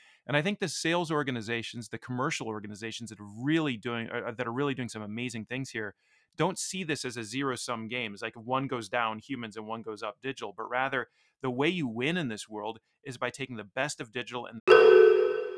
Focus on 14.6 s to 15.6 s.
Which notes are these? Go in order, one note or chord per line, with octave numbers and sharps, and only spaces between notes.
F#4 G#4 A4 B4